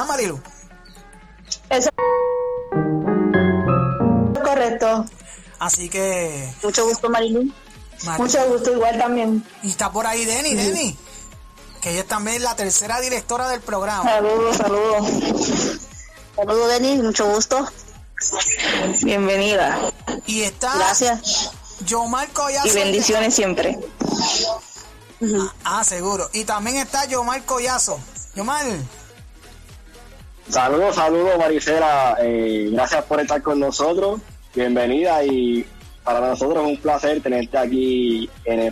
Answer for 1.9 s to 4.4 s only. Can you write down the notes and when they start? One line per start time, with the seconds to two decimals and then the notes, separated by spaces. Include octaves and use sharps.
1.98 B4 A#5 C#6
2.72 D#3 G3 G4
3.04 F#3 G#3 D#4 F#4 G#4
3.34 F#2 F#3 E4 G4 C6 G#6
3.65 C2 C3 F3 C#5 D#6 E6
4.00 F2 A#2 G3 G#3 A#3 C#4